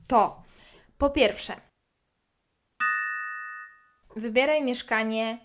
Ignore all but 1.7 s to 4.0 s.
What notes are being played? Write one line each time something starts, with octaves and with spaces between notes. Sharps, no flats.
D#6 F#6 A6 A#6 E7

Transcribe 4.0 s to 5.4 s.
Wybieraj mieszkanie